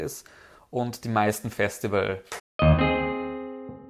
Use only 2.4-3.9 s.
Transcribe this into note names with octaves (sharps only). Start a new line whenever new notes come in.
D#2 D#5
C4 G#4